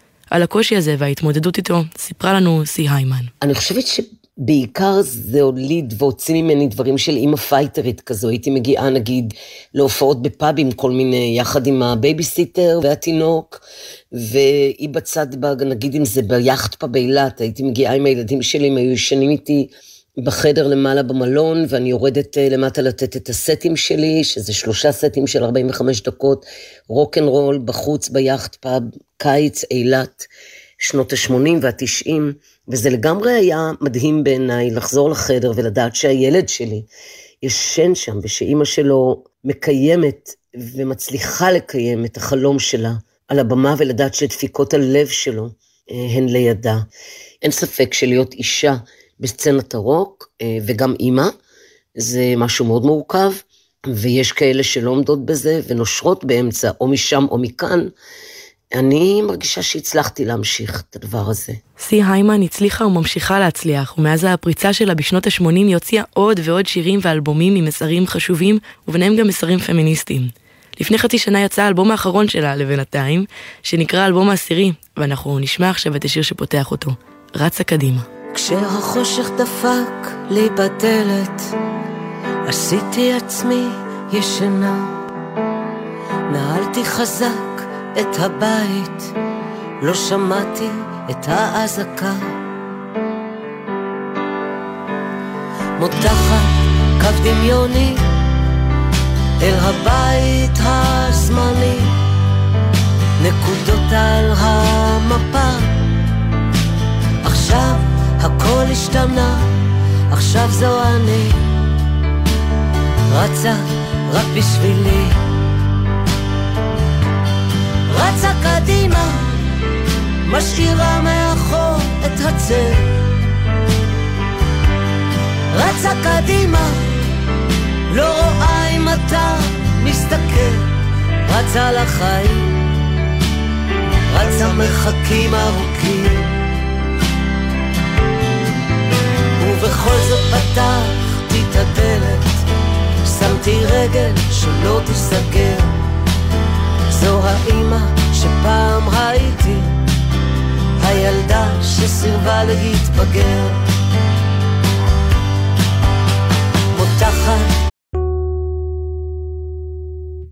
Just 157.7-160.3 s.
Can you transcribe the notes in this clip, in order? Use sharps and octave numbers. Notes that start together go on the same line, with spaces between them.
D#2 F#4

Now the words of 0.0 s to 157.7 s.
על הקושי הזה וההתמודדות איתו סיפרה לנו סי היימן. אני חושבת שבעיקר זה הוליד והוציא ממני דברים של אימא פייטרית כזו. הייתי מגיעה נגיד להופעות בפאבים כל מיני, יחד עם הבייביסיטר והתינוק, והיא בצד, נגיד אם זה ב Yacht Pub אילת, הייתי מגיעה עם הילדים שלי, הם היו ישנים איתי. בחדר למעלה במלון, ואני יורדת אה, למטה לתת את הסטים שלי, שזה שלושה סטים של 45 דקות, רוק אנד רול, בחוץ ב Yacht Pub, קיץ, אילת, שנות ה-80 וה-90, וזה לגמרי היה מדהים בעיניי לחזור לחדר ולדעת שהילד שלי ישן שם, ושאימא שלו מקיימת ומצליחה לקיים את החלום שלה על הבמה, ולדעת שדפיקות הלב שלו אה, הן לידה. אין ספק שלהיות אישה בסצנת הרוק, אה, וגם אימא, זה משהו מאוד מורכב, ויש כאלה שלא עומדות בזה ונושרות באמצע, או משם או מכאן. אני מרגישה שהצלחתי להמשיך את הדבר הזה. סי היימן הצליחה וממשיכה להצליח, ומאז הפריצה שלה בשנות ה-80 היא הוציאה עוד ועוד שירים ואלבומים עם מסרים חשובים, וביניהם גם מסרים פמיניסטיים. לפני חצי שנה יצא האלבום האחרון שלה לבינתיים, שנקרא האלבום העשירי, ואנחנו נשמע עכשיו את השיר שפותח אותו, רצה קדימה. כשהחושך דפק לי בדלת, עשיתי עצמי ישנה. נעלתי חזק את הבית, לא שמעתי את האזעקה. מותחת קו דמיוני אל הבית הזמני, נקודות על המפה. עכשיו הכל השתנה, עכשיו זו אני, רצה רק בשבילי. רצה קדימה, משאירה מאחור את הצל. רצה קדימה, לא רואה אם אתה מסתכל, רצה לחיים, רצה מרחקים ארוכים. ובכל זאת פתחתי את הדלת, שמתי רגל שלא תיסגר. זו האימא שפעם ראיתי, הילדה שסירבה להתבגר. מותחת